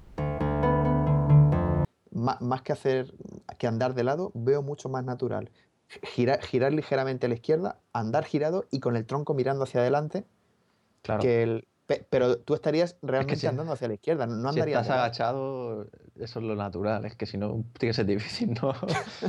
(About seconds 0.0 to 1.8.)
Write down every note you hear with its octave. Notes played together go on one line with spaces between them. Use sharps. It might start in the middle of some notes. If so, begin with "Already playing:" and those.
D2
D2
B3
B3
D3
D3
F2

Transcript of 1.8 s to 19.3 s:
Má- Más, que hacer que andar de lado, veo mucho más natural. Girar, girar ligeramente a la izquierda, andar girado y con el tronco mirando hacia adelante, Claro. que el, pe- pero tú estarías realmente si- andando hacia la izquierda, no si andarías estás de lado, agachado, eso es lo natural. Es que si no, tiene que ser difícil, ¿no?